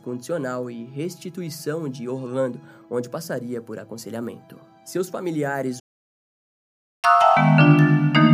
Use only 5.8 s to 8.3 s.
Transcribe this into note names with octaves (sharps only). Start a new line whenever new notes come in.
F5 A#5 C#6 D#6 E6 F#6
E5 F#5 G5 A5 A#5 E6
D#3 G#3 B3
D3 D4 F4
A6
D#3 E3 A3 A#3 D#4